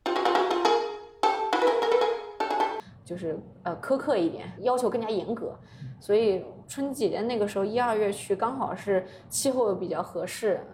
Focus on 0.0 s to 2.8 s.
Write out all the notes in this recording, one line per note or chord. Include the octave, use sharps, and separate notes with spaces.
F4 G4
F#4 G#4
F4 G4
F#4 G#4
F4 G4
G#4 A#4
G4 A4
E4 F#4
B4
G#4 A#4
G#4 A#4
A4 B4
G#4 A#4
G4 A4
F#4 G#4
G4 A4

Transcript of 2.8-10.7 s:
就是呃苛刻一点，要求更加严格，所以春节那个时候一二月去刚好是气候比较合适，